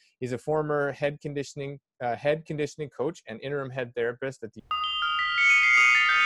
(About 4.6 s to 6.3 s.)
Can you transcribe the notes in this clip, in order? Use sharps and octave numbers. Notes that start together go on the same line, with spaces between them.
D#6
G7
F6
B6
C#7
D#7
C7
D#6
A6
G6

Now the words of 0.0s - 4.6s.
He's a former head conditioning uh, head conditioning coach and interim head therapist at the